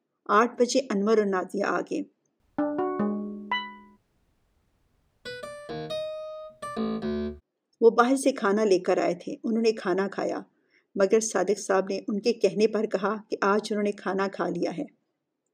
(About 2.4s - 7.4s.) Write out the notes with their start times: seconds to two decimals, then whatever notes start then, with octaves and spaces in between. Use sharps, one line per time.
2.58 D4
2.79 F#4
2.99 G#3
3.52 B5
5.26 B4
5.43 D5
5.69 D#2
5.90 D#5
6.63 D5
6.77 A1
7.02 D2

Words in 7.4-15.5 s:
وہ باہر سے کھانا لے کر آئے تھے۔ انہوں نے کھانا کھایا۔ مگر صادق صاحب نے ان کے کہنے پر کہا کہ آج انہوں نے کھانا کھا لیا ہے۔